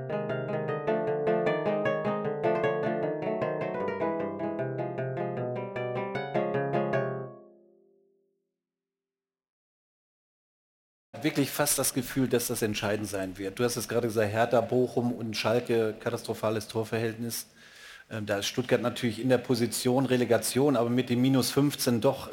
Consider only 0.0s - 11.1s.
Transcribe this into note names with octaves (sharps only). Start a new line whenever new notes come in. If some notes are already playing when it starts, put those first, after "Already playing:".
Already playing: C3 A#3
D#3 G#3
C3 F5
D#3 G#3
D3 D#5
F3 A3 D4
D3
F3 A3 D4
D#3 D5
G#3 C4 D#4
D#3 C#5
G#3 C4 D#4
D3
F3 A3 D4
C5
D3 C#5
F3 A3 D4
D#3
F#3 A3
D#3 C5
F#3 A3 C5
B4
G2
A#4
E3 G#3 B4
G2 C5
E3 G#3
C3
F3 G#3
C3
F3 G#3
B2
G3 C4
B2 D5
G3 C4
C#3 F#5
F3 G#3 C#4
C#3
F3 G#3 C#4
C3 C#5